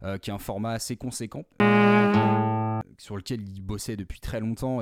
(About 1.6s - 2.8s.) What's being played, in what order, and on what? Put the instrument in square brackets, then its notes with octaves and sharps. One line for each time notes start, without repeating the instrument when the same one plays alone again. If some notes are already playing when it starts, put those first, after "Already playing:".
Already playing: [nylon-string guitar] A#2 [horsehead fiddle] G#3
[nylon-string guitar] A2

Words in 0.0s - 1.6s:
qui est un format assez conséquent